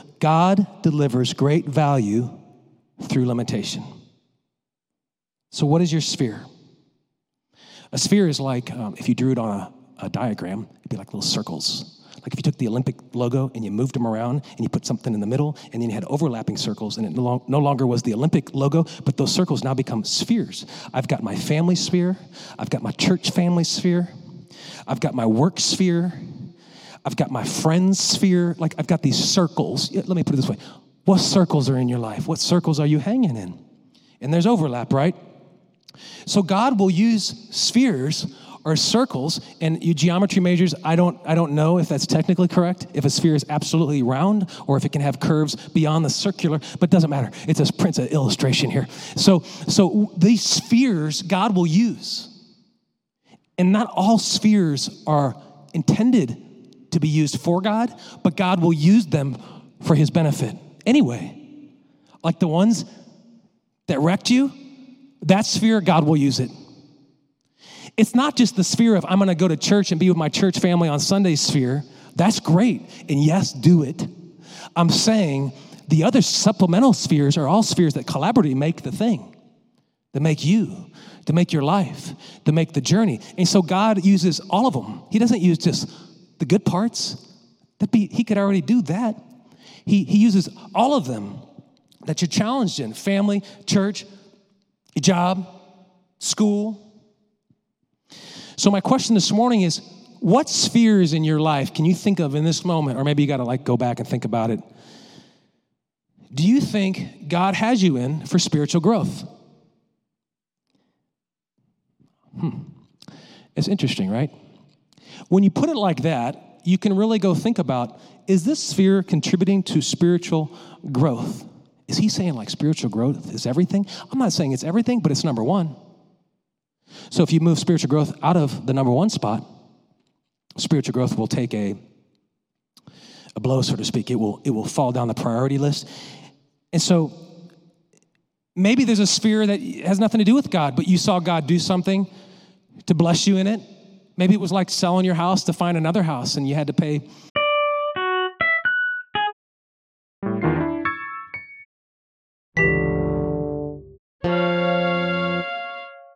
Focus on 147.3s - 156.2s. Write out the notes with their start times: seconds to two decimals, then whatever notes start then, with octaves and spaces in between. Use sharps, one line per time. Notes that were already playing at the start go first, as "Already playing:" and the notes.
147.36 D5
147.96 F#4
148.41 E5
148.65 F#6
149.15 G#4
150.23 A2 G3
150.42 E2 D#3 F4 C7
150.56 D4 E4
150.85 C#6 E6 G#6 A6 C#7
151.34 C#7
152.57 G1 C#2 D3 E3 G4 B6
154.24 F2 F3 C#5 F5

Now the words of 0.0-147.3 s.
God delivers great value through limitation. So, what is your sphere? A sphere is like um, if you drew it on a, a diagram, it'd be like little circles. Like if you took the Olympic logo and you moved them around and you put something in the middle and then you had overlapping circles and it no, long, no longer was the Olympic logo, but those circles now become spheres. I've got my family sphere, I've got my church family sphere, I've got my work sphere, I've got my friends sphere. Like I've got these circles. Let me put it this way What circles are in your life? What circles are you hanging in? And there's overlap, right? So God will use spheres or circles and you geometry majors i don't i don't know if that's technically correct if a sphere is absolutely round or if it can have curves beyond the circular but doesn't matter. It's a print's an illustration here. So so these spheres god will use. And not all spheres are intended to be used for god but god will use them for his benefit. Anyway like the ones that wrecked you that sphere god will use it it's not just the sphere of I'm going to go to church and be with my church family on Sunday sphere. That's great. And yes, do it. I'm saying the other supplemental spheres are all spheres that collaboratively make the thing, that make you, to make your life, to make the journey. And so God uses all of them. He doesn't use just the good parts. That be, he could already do that. He, he uses all of them that you're challenged in family, church, job, school, so, my question this morning is what spheres in your life can you think of in this moment, or maybe you got to like go back and think about it? Do you think God has you in for spiritual growth? Hmm. It's interesting, right? When you put it like that, you can really go think about is this sphere contributing to spiritual growth? Is he saying like spiritual growth is everything? I'm not saying it's everything, but it's number one. So if you move spiritual growth out of the number one spot, spiritual growth will take a, a blow, so to speak. It will, it will fall down the priority list. And so maybe there's a sphere that has nothing to do with God, but you saw God do something to bless you in it. Maybe it was like selling your house to find another house and you had to pay,